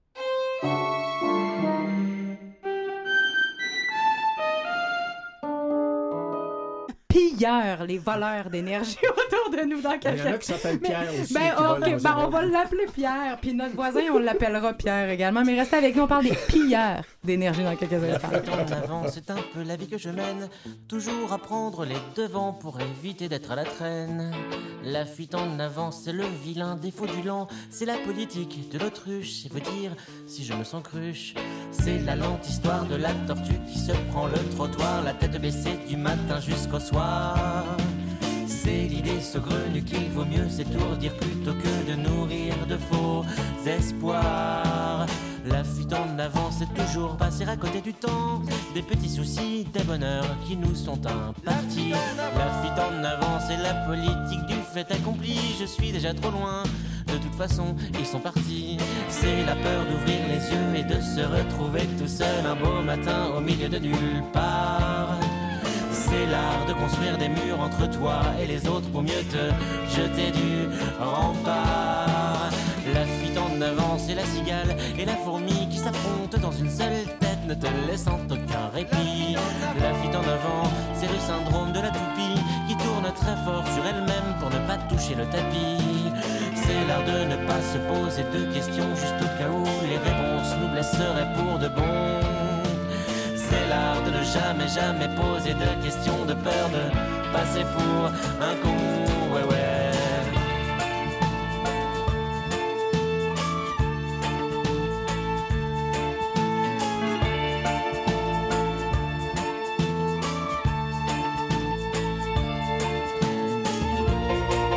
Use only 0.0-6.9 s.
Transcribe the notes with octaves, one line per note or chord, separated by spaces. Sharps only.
C5
C#3 D4 F#4 E5 C#6
G3 A3 D4 F4 C7
E3 D#4
G4
G6
B6
A5
D#5
F5
D4
G#4
E3
D#5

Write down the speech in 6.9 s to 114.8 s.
pilleurs, les voleurs d'énergie autour de nous dans Il y en a quelques qui s'appelle Mais- Pierre aussi. Ben, qui volent OK, nos ben, on va l'appeler Pierre, puis notre voisin, on l'appellera Pierre également, mais restez avec nous, on parle des pilleurs d'énergie dans quelques instants. En avant, c'est un peu la vie que je mène. Toujours à prendre les devants pour éviter d'être à la traîne. La fuite en avant, c'est le vilain défaut du lent. C'est la politique de l'autruche, c'est vous dire si je me C'est la lente histoire de la tortue qui se prend le trottoir, la tête baissée du matin jusqu'au soir. C'est l'idée saugrenue qu'il vaut mieux s'étourdir plutôt que de nourrir de faux espoirs. La fuite en avant, c'est toujours passer à côté du temps. Des petits soucis, des bonheurs qui nous sont impartis. La fuite en avant, c'est la politique du fait accompli. Je suis déjà trop loin. De toute façon, ils sont partis. C'est la peur d'ouvrir les yeux et de se retrouver tout seul un beau matin au milieu de nulle part. C'est l'art de construire des murs entre toi et les autres pour mieux te jeter du rempart. La fuite en avant, c'est la cigale et la fourmi qui s'affrontent dans une seule tête, ne te laissant aucun répit. La fuite en avant, c'est le syndrome de la toupie qui tourne très fort sur elle-même pour ne pas toucher le tapis. C'est l'art de ne pas se poser de questions juste au cas où les réponses nous blesseraient pour de bon. C'est l'art de ne jamais, jamais poser de questions de peur de passer pour un con. Ouais, ouais.